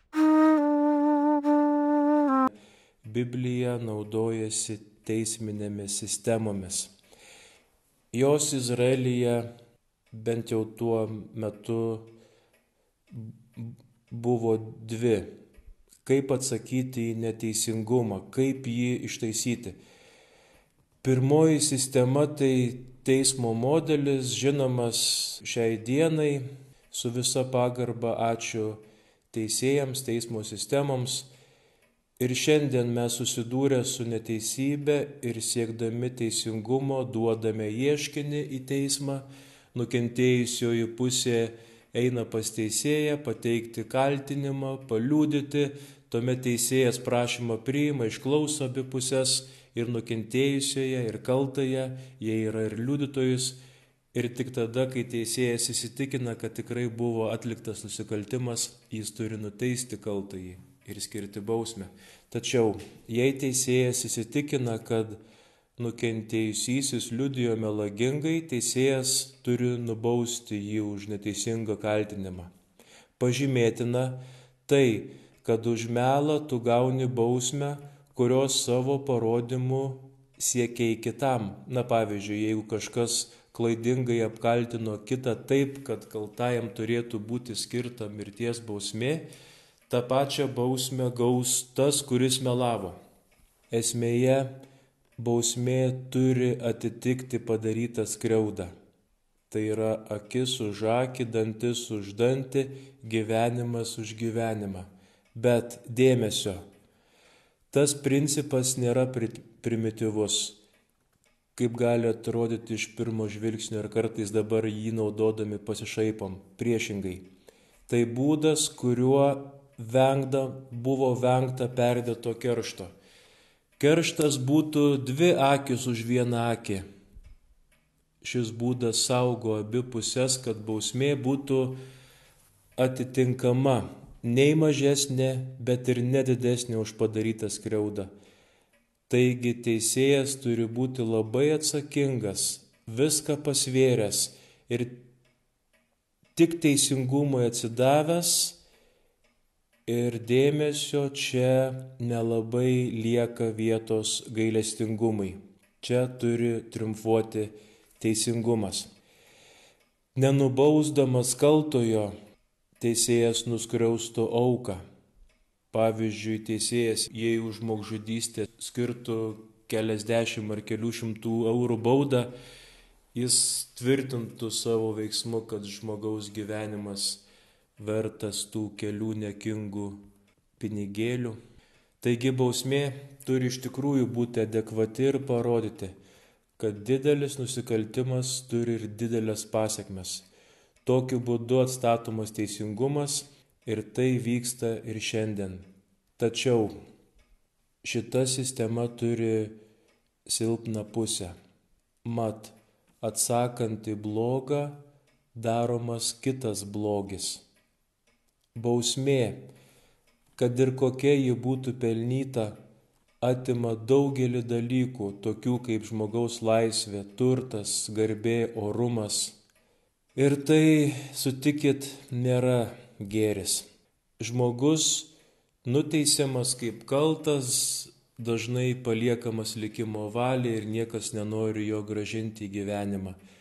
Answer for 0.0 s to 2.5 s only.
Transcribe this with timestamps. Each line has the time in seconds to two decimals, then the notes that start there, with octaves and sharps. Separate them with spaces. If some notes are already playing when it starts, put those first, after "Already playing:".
0.15 D#4
0.58 D4
1.43 D4
2.28 C4